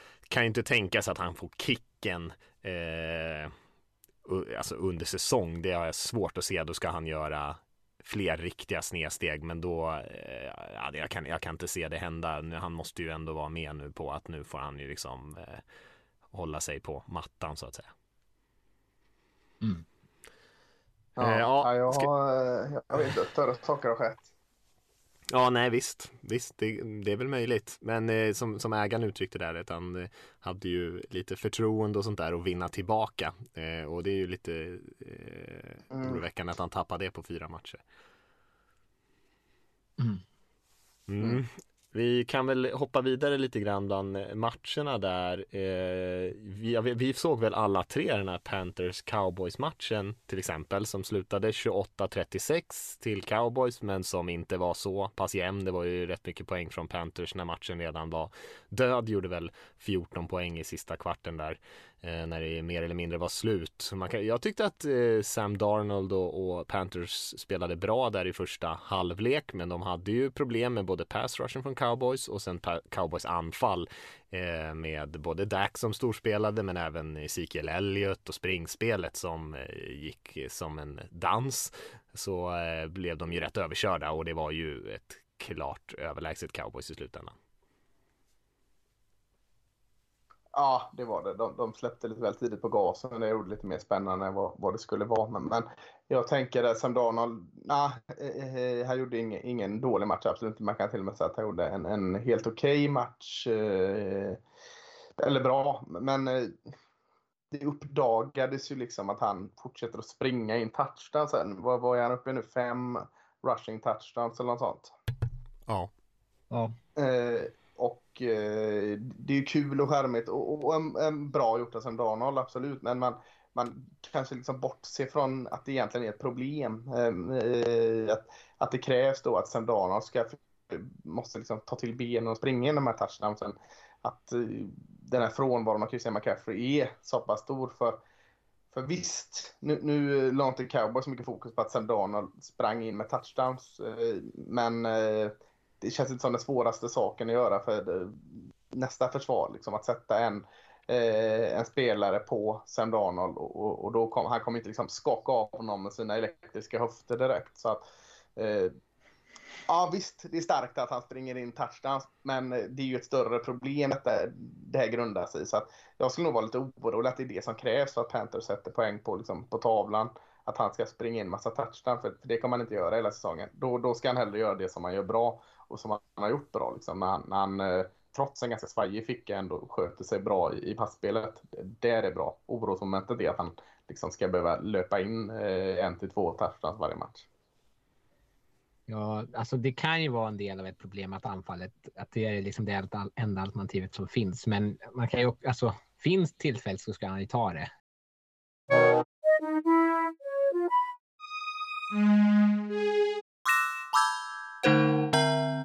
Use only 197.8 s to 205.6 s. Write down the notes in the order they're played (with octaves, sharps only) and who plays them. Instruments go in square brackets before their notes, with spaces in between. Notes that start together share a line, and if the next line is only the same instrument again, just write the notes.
[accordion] B2 D#3 [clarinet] C#5
[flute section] D#5
D#4
E4
C#5
F4
B5
[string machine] D#6
G#3
G#4
[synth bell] C6 D6 E6 F#6 A#6 E7
A5 B5 D6 E6 G6 G#6
D3 A3 D#4 A#4 C5 F#5
D3 C4 E5 A#5 G6